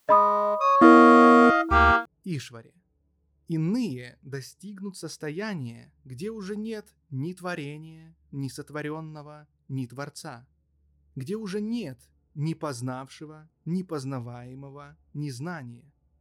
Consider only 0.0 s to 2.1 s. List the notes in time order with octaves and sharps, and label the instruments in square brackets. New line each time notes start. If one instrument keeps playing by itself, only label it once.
[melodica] G#3 [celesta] D#5 B5 D#6
[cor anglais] C#5 [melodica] D#6
[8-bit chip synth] B3 A#4 [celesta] E4 [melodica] D#5 F5
[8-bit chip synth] D2 [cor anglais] A#3 [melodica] G4